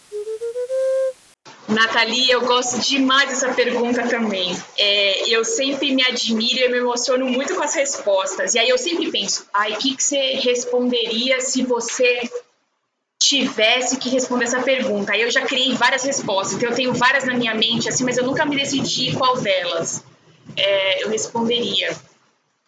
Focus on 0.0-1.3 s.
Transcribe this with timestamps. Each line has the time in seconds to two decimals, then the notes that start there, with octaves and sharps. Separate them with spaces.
0.12 G#4
0.25 A4
0.41 A#4
0.54 B4
0.69 C5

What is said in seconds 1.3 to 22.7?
Nathalie, eu gosto demais dessa pergunta também. É, eu sempre me admiro e me emociono muito com as respostas. E aí eu sempre penso, ai, o que, que você responderia se você tivesse que responder essa pergunta? Aí eu já criei várias respostas, então eu tenho várias na minha mente, assim, mas eu nunca me decidi qual delas é, eu responderia.